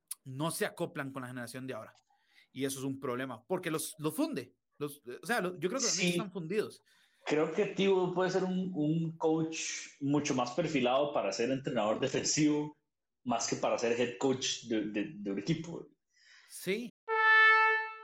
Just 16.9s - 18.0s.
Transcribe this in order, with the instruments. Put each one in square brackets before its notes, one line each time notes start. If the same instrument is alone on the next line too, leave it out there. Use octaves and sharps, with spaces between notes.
[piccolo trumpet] A4